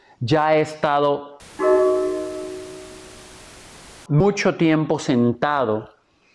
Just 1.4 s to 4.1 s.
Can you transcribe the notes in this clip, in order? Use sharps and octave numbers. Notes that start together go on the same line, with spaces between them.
D#4 F#4 G#4 A#4 D#5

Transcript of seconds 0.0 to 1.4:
ya he estado